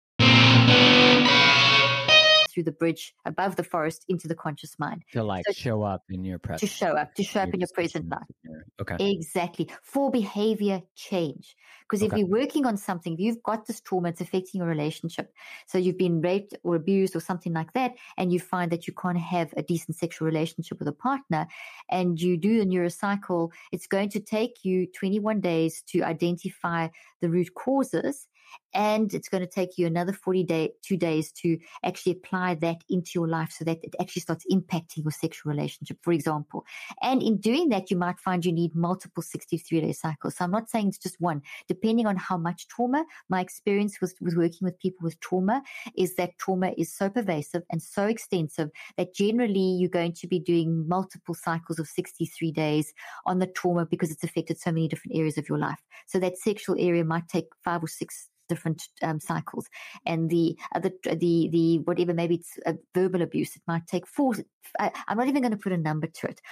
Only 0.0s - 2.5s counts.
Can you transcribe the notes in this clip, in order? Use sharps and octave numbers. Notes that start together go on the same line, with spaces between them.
A#2 C4
B3 D4
C#5 B5
D#5